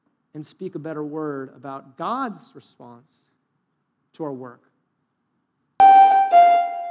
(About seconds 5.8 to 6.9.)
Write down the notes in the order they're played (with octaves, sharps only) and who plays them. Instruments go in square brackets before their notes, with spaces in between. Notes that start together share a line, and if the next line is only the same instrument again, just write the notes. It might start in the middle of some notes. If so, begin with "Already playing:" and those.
Already playing: [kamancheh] G5
F5